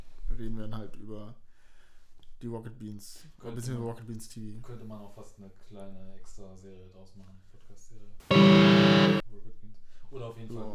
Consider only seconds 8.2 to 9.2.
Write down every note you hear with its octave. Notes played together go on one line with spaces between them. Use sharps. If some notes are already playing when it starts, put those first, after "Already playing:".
D3 E3 G3 C#5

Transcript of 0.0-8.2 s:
reden wir dann halt über die Rocket Beans. Könnte man. Rocket Beans TV. Könnte man auch fast eine kleine extra Serie draus machen, Podcast-Serie,